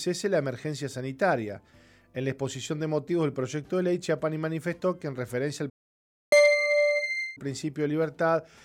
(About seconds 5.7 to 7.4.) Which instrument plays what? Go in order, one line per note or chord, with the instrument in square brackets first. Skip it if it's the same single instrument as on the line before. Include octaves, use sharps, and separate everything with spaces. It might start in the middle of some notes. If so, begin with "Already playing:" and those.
[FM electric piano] D5 [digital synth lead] C7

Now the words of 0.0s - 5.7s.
cese la emergencia sanitaria. En la exposición de motivos del proyecto de ley, Chiapani manifestó que en referencia al